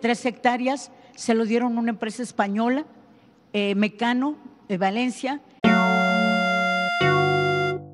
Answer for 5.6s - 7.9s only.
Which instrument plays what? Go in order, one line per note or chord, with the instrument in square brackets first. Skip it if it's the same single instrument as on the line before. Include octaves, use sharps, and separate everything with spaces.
[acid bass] F#3 [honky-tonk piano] A3 [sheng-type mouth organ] F5
[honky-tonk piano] G1 [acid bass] F#4